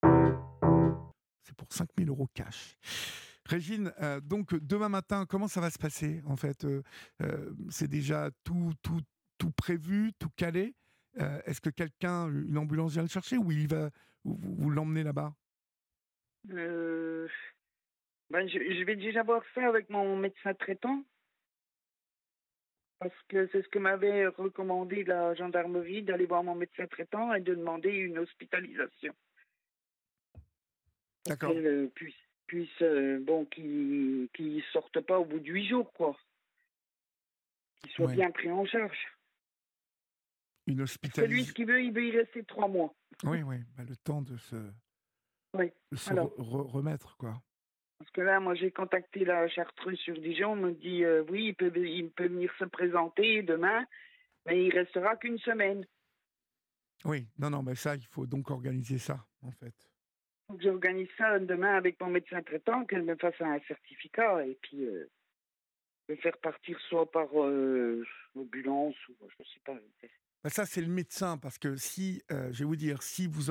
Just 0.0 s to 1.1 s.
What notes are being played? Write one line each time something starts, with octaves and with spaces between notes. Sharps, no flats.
E2 C3 E3
E2 C3 E3